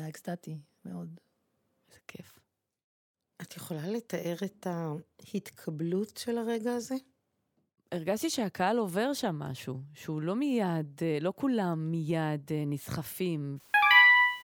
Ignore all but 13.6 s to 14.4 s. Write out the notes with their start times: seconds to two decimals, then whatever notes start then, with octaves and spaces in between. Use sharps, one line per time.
13.74 G#5
13.82 D6
13.91 B5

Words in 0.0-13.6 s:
היה אקסטטי, מאוד. איזה כיף. את יכולה לתאר את ההתקבלות של הרגע הזה? הרגשתי שהקהל עובר שם משהו, שהוא לא מיד, אה, לא כולם מיד אה, נסחפים